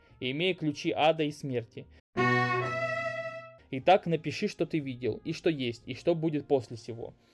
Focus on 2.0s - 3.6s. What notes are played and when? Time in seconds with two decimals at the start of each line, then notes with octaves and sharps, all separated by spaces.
2.16 B2 F#4
2.64 E5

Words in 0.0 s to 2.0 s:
И имея ключи ада и смерти.